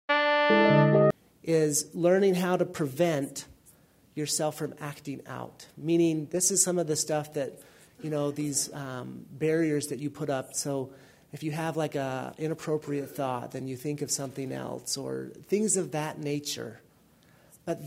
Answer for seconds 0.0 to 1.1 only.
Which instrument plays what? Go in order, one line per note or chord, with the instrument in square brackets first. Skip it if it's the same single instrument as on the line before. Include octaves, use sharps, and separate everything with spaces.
[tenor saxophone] D4
[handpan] G#3 E4 A4
D3 G#3 D#5
G4 A4 D#5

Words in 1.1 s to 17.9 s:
is learning how to prevent yourself from acting out. Meaning, this is some of the stuff that, you know, these um, barriers that you put up. So, if you have like a inappropriate thought, then you think of something else, or things of that nature. But